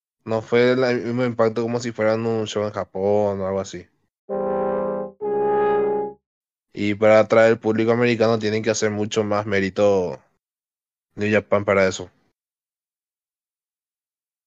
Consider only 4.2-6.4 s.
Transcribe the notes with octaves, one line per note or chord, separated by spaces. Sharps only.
E2 G3 G4 G#4 C5
C#2 G3 G#4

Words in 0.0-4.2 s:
No fue el mismo impacto como si fueran un show en Japón o algo así.